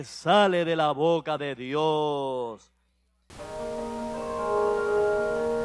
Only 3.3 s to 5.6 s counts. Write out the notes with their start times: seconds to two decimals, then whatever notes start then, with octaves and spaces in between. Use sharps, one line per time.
3.39 D#3 D#5
3.59 A#3
3.78 D#3 D#5
3.98 A#3
4.14 D#3 C5 C#5
4.30 C5
4.38 G#3 A#4
4.53 D#3 C#5 D#5
4.67 D#5
4.77 G#3 F5
4.86 D#5
4.97 D#3 F5
5.17 A#3
5.36 D#3